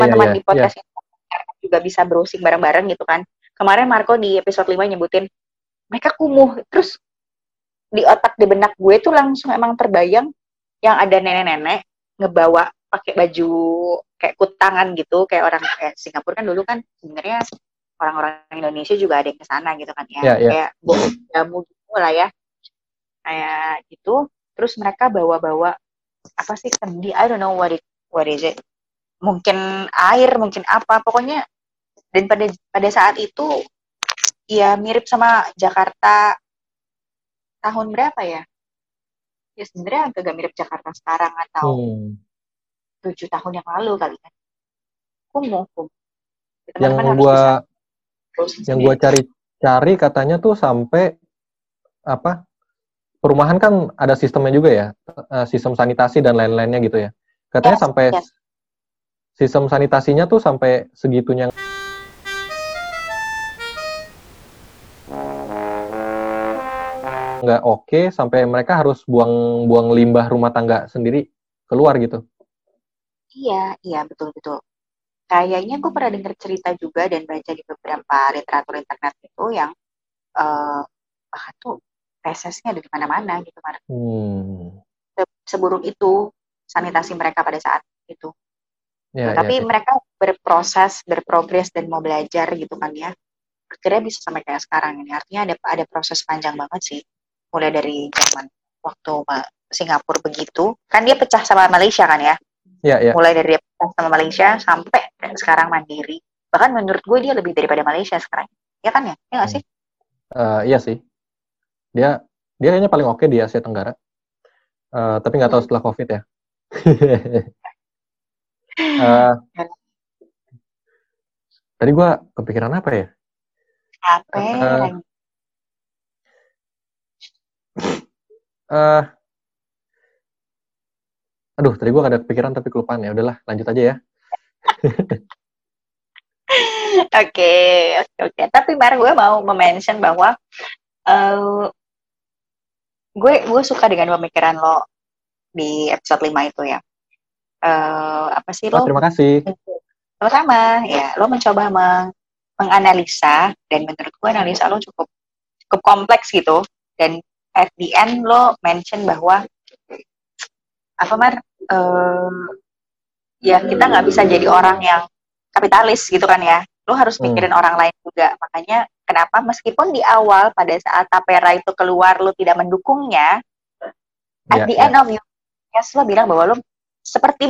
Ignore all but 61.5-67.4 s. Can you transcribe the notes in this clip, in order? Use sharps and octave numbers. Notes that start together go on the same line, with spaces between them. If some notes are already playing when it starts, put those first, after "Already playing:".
G4
G4
D#5
F5
E5
A5
A#4
D#5
C#2
G#2
A2
C4
C3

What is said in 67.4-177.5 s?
nggak oke okay, sampai mereka harus buang-buang limbah rumah tangga sendiri keluar gitu. Iya iya betul betul kayaknya gue pernah dengar cerita juga dan baca di beberapa literatur internet itu yang uh, bahkan tuh fesesnya ada di mana-mana gitu kan. Hmm. Seburuk itu sanitasi mereka pada saat itu. Ya, nah, tapi ya. mereka berproses, berprogres dan mau belajar gitu kan ya. Akhirnya bisa sampai kayak sekarang ini. Artinya ada ada proses panjang banget sih. Mulai dari zaman waktu Singapura begitu, kan dia pecah sama Malaysia kan ya. Ya, ya. Mulai dari sama Malaysia sampai sekarang mandiri. Bahkan menurut gue dia lebih daripada Malaysia sekarang. Ya kan ya? Iya nggak hmm. sih? Uh, iya sih dia dia kayaknya paling oke okay di Asia Tenggara Uh, tapi nggak tahu setelah COVID ya. uh, tadi gue kepikiran apa ya? Apa? Uh, uh, aduh, tadi gue ada kepikiran tapi kelupaan ya. Udahlah, lanjut aja ya. Oke, oke, oke. Tapi Mar, gue mau mention bahwa uh, gue gue suka dengan pemikiran lo di episode 5 itu ya. Uh, apa sih oh, lo? Terima kasih. Sama-sama, ya. Lo mencoba meng menganalisa dan menurut gue analisa lo cukup cukup kompleks gitu. Dan at the end lo mention bahwa apa mar? Uh, ya kita nggak bisa jadi orang yang kapitalis gitu kan ya lo harus hmm. mikirin hmm. orang lain juga makanya kenapa meskipun di awal pada saat tapera itu keluar lo tidak mendukungnya yeah, at the yeah. end of you yes lo bilang bahwa lo seperti